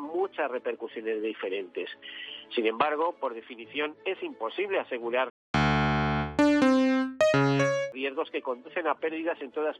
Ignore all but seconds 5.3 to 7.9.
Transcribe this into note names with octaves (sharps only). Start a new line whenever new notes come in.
D2
D4
C4
D#5
C#3
C#5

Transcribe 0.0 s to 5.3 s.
muchas repercusiones diferentes. Sin embargo, por definición, es imposible asegurar